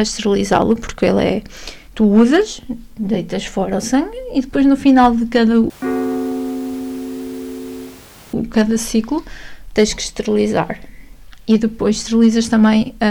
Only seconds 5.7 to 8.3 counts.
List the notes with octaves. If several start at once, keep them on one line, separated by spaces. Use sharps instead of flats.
C4 F#4 A4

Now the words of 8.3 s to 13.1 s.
cada ciclo tens que esterilizar. E depois esterilizas também,